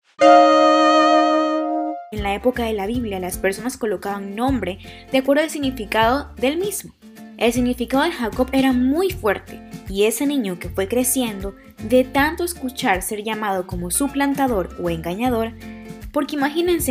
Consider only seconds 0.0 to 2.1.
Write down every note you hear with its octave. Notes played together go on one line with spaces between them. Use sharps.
D#4 C#5 D#5 F5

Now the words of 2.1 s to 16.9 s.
en la época de la Biblia las personas colocaban nombre de acuerdo al significado del mismo. El significado de Jacob era muy fuerte y ese niño que fue creciendo de tanto escuchar ser llamado como suplantador o engañador, porque imagínense